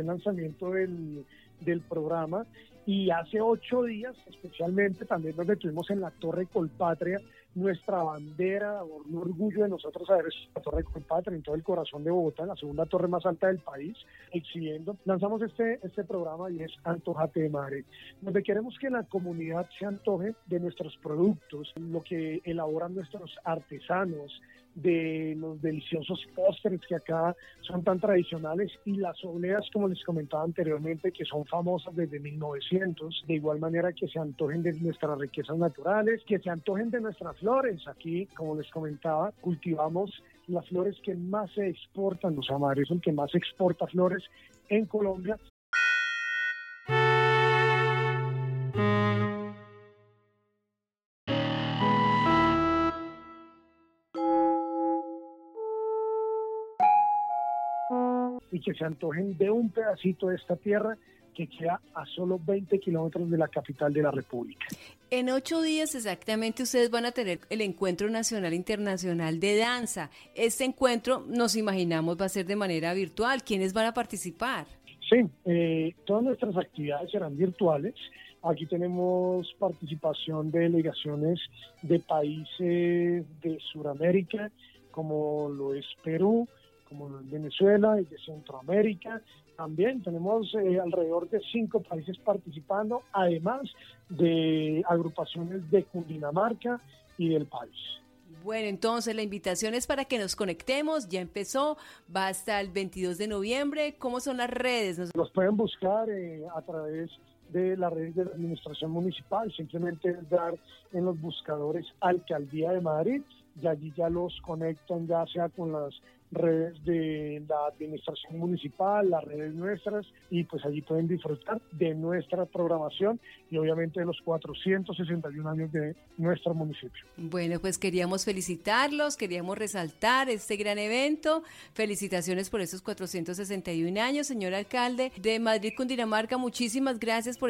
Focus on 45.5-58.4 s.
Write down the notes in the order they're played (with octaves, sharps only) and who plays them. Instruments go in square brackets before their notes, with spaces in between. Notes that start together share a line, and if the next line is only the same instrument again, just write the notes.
[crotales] F6 F#6 A#6 B6 D#7 E7
[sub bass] C3 [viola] F#4 A4
[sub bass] A2 [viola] G#3
[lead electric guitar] A#2 D#3 [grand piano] C#4 D#4 C#5
[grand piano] G#3 B3 [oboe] B5
[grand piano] D#1 [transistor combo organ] E4
[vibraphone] E4 C5 G#5
[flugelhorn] A4
[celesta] F#5 G#5
[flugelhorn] F5
B3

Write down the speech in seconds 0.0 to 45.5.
el lanzamiento del, del programa, y hace ocho días, especialmente, también nos detuvimos en la Torre Colpatria, nuestra bandera, un orgullo de nosotros saber la Torre Colpatria en todo el corazón de Bogotá, la segunda torre más alta del país, exhibiendo. Lanzamos este, este programa y es Antojate de Madrid, donde queremos que la comunidad se antoje de nuestros productos, lo que elaboran nuestros artesanos, de los deliciosos postres que acá son tan tradicionales y las obleas, como les comentaba anteriormente, que son famosas desde 1900, de igual manera que se antojen de nuestras riquezas naturales, que se antojen de nuestras flores. Aquí, como les comentaba, cultivamos las flores que más se exportan, los amarillos son que más exporta flores en Colombia